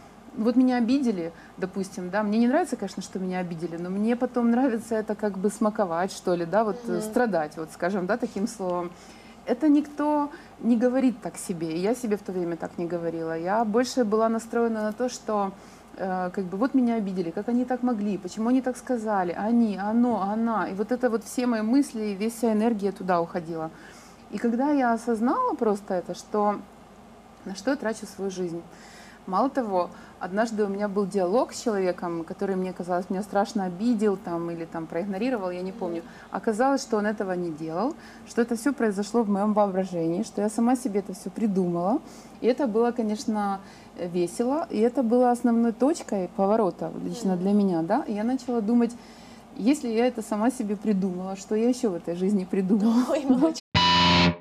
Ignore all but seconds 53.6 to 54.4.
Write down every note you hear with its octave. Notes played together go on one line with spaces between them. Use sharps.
F2 B5